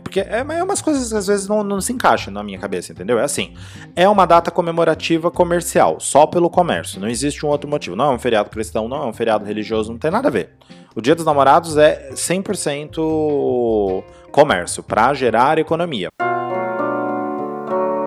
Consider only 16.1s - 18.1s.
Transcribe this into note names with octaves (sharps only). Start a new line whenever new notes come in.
B2 F4
F#3 A3
B2 D4
A3
D3
F#3 A3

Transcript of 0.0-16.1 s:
Porque é, é umas coisas que às vezes não, não se encaixam na minha cabeça, entendeu? É assim: é uma data comemorativa comercial, só pelo comércio, não existe um outro motivo. Não é um feriado cristão, não é um feriado religioso, não tem nada a ver. O Dia dos Namorados é 100% comércio, para gerar economia.